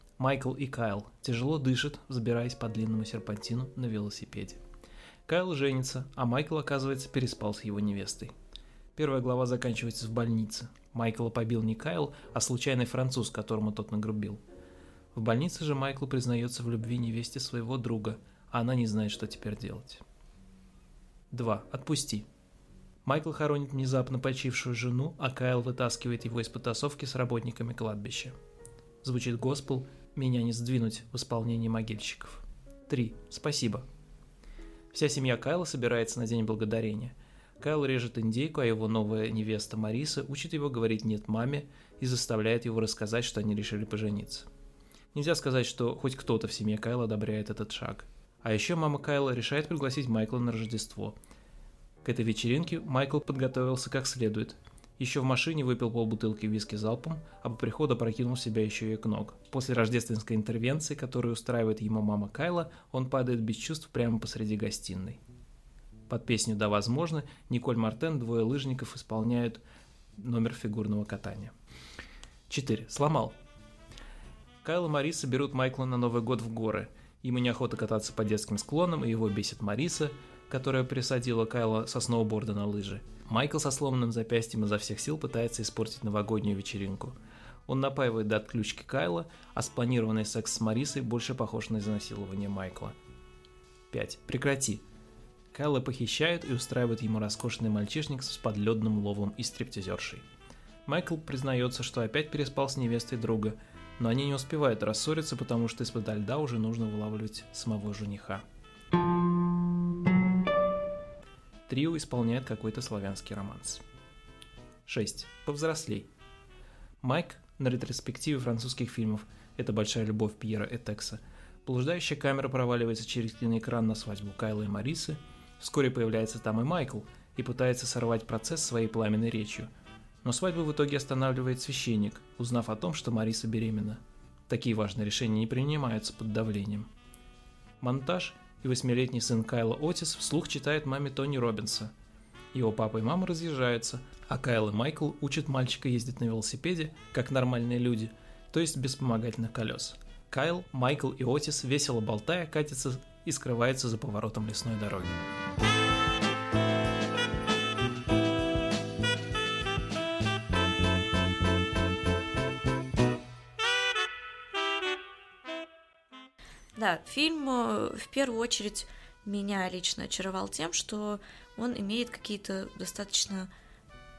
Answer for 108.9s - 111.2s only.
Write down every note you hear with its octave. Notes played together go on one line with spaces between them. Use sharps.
F3
F#3
D5